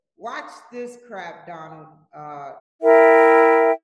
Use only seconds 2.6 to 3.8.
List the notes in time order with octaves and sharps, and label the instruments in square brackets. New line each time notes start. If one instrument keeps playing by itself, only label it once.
[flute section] E4 A#4 E5 G5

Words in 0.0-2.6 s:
watch this crap, Donald. Uh,